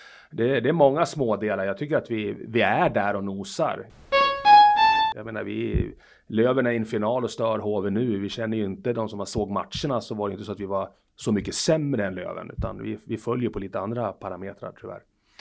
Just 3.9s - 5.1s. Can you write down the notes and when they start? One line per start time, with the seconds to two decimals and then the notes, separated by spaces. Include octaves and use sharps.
4.13 C#5
4.45 G#5
4.77 A5